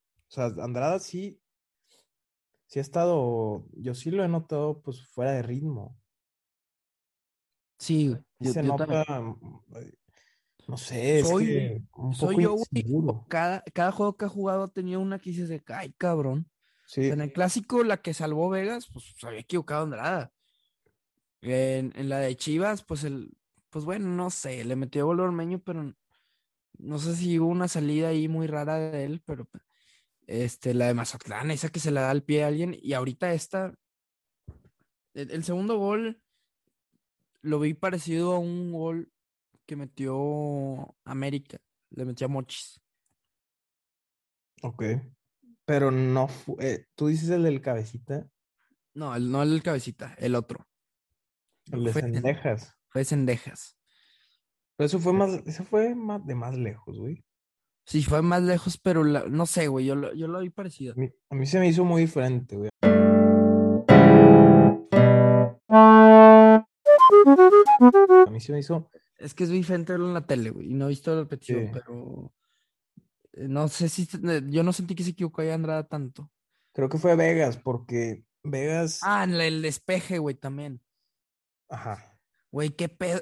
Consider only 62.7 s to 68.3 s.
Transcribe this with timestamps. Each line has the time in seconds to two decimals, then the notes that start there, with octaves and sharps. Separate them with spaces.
62.83 G2 A3
63.89 G#2 C#3 E3 F3 G3 G#3
64.92 B2 G3
65.72 A3
66.86 D5
66.99 C6
67.11 G#4
67.25 C#4
67.37 F#4
67.51 G#4
67.67 G#5
67.80 B3
67.93 G4
68.08 F#4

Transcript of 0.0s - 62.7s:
O sea, Andrada sí. Sí ha estado. Yo sí lo he notado, pues, fuera de ritmo. Sí, güey. se nota. No sé, soy, es un soy yo, Cada, cada juego que ha jugado ha tenido una que dices de, ay, cabrón. en el clásico, la que salvó Vegas, pues se había equivocado Andrada. En, en la de Chivas, pues el, pues bueno, no sé, le metió gol Ormeño, pero no sé si hubo una salida ahí muy rara de él, pero este, la de Mazatlán, esa que se la da al pie a alguien, y ahorita esta, el segundo gol lo vi parecido a un gol que metió América, le metió a Mochis. Ok. Pero no fue. Eh, ¿Tú dices el del cabecita? No, el, no el del cabecita, el otro. El de Cendejas. Fue Cendejas. Pero eso fue más, eso fue más de más lejos, güey. Sí, fue más lejos, pero no sé, güey, yo lo, yo lo vi parecido. A mí, se me hizo muy diferente, güey.